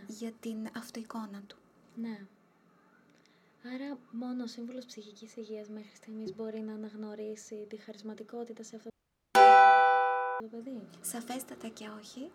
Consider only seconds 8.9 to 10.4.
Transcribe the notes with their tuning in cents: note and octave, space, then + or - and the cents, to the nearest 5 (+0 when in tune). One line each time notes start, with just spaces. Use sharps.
G4 +0 B4 +15 E5 +0